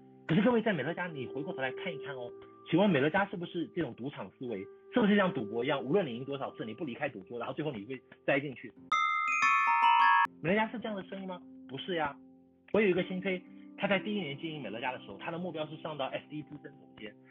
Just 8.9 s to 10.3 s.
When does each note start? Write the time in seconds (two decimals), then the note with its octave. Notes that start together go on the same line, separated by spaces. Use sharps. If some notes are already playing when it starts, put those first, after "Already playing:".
8.92 D#6 E6 C7
9.28 D7 D#7
9.42 C#6 E6 A6 C#7 D#7
9.67 A#5
9.82 A#5 B5 E7 F#7
10.00 C#6 G#6 A6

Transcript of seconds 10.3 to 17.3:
美乐家是这样的生意吗？不是呀。我有一个新推，他在第一年经营美乐家的时候，他的目标是上到 SD 资深总监。